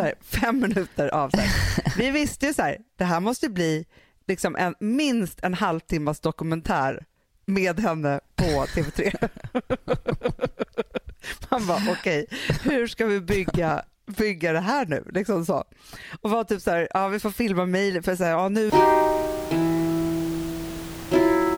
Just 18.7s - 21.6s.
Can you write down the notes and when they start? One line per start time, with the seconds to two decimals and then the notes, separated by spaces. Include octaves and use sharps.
18.72 D#4 F#4 G4 C6
19.51 E3
21.11 F#3 E4 F4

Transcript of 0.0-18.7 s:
så här, fem minuter av så här. Vi visste ju så här, det här måste bli liksom en, minst en halvtimmas dokumentär med henne på TV3. Man bara okej, hur ska vi bygga bygga det här nu. Liksom så. Och var typ så här, ja vi får filma mejl för så här, ja, nu